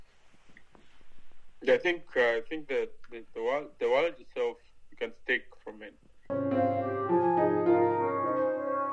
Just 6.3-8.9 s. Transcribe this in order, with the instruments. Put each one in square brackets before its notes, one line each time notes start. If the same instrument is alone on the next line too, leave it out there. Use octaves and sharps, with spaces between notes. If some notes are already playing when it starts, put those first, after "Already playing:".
Already playing: [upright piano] C4 C#4
[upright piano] C4 [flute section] F5
[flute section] G4
[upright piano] F3 [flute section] G#5
[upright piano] D#4 [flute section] G#4
[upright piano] F4 [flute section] A#4
[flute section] C#4
[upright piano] D#4 [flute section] C5
[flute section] C#4